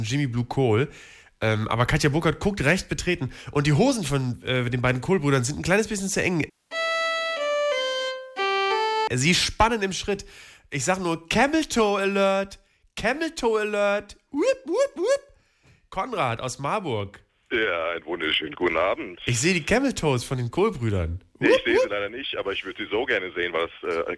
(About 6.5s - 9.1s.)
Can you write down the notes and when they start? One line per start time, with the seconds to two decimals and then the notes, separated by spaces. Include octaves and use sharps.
6.73 E5
7.38 D5
7.71 C5
8.37 G4
8.71 A4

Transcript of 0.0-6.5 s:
und Jimmy Blue Kohl. Ähm, aber Katja Burkhardt guckt recht betreten. Und die Hosen von äh, den beiden Kohlbrüdern sind ein kleines bisschen zu eng.